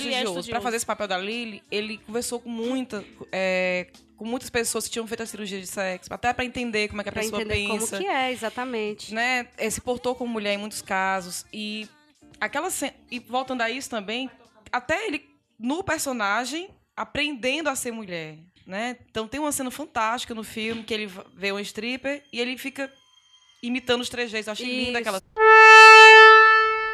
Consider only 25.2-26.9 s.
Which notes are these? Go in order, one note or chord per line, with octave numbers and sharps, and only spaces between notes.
A4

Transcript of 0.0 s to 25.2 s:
estudioso. estudioso. Pra fazer esse papel da Lily, ele conversou com muita... é, com muitas pessoas que tinham feito a cirurgia de sexo, até pra entender como é que a Pra pessoa entender pensa. como que é, exatamente. né, eh, se portou como mulher em muitos casos e aquela e voltando a isso também, até ele no personagem aprendendo a ser mulher, né? Então tem uma cena fantástica no filme que ele vê um stripper e ele fica imitando os trejeitos. Eu achei linda aquela